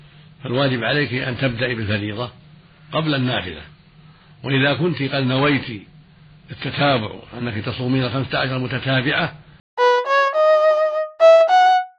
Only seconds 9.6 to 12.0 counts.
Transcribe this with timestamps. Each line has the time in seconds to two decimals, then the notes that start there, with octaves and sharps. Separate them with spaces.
9.79 B4
10.07 C#5
10.35 D#5
11.21 E5
11.50 F#5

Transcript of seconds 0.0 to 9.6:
فالواجب عليك أن تبدأي بالفريضة قبل النافلة. وإذا كنت قد نويت التتابع أنك تصومين خمسة عشر متتابعة